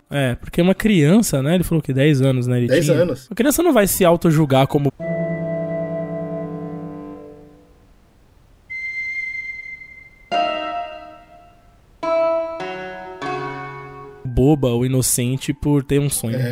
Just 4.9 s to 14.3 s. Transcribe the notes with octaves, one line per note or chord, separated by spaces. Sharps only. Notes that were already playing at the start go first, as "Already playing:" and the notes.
G2 D3 E3 F3 E5
C7
D#4 E5 F5
E4
F#3
C#3 F#4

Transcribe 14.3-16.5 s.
boba ou inocente por ter um sonho. É,